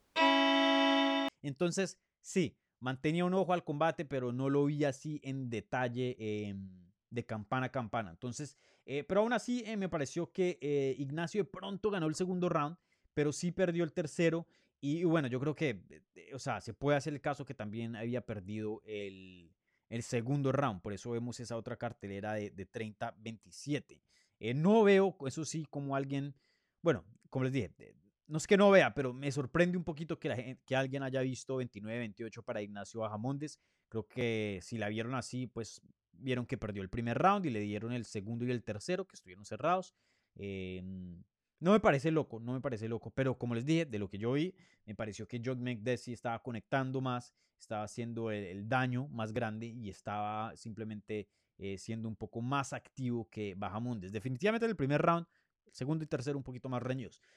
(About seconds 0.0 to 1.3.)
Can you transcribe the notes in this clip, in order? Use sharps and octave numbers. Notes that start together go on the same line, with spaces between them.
C#4 E4